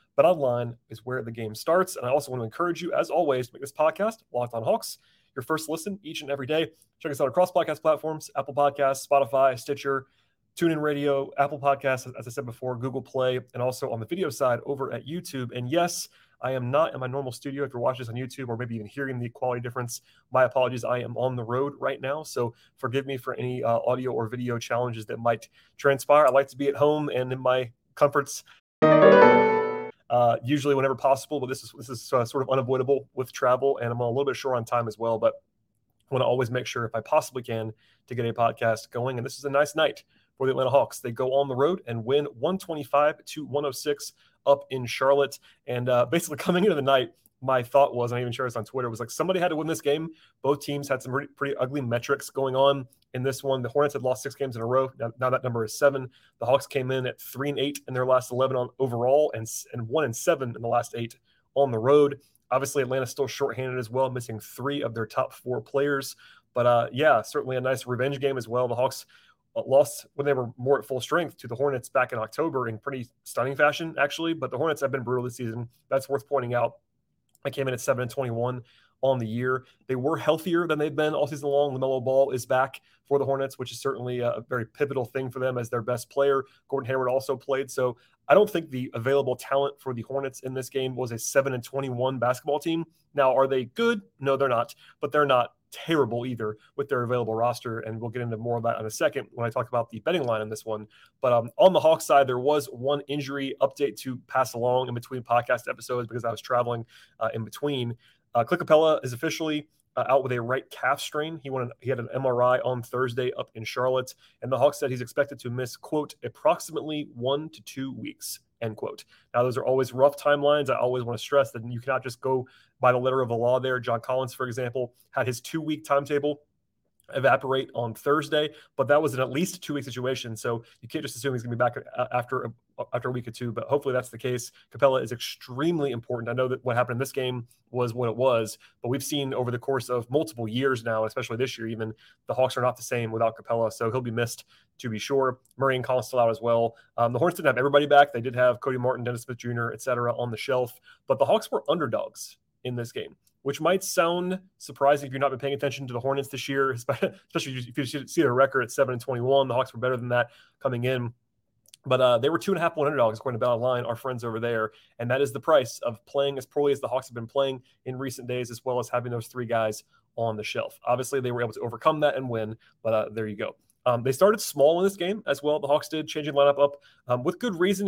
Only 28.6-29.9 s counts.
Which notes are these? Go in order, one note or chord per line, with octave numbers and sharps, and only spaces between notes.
D#3 D#5
D5
G3 A#3 C#5
B4
B2 A4